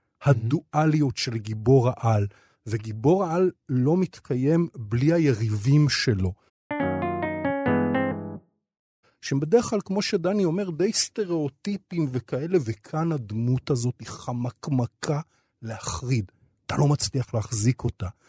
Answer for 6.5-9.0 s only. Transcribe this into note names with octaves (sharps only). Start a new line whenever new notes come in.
D4
F#2 D#3 F#3 A#3 C#4
F4
D#4
C#4
G2 E3 G#3 B3
C4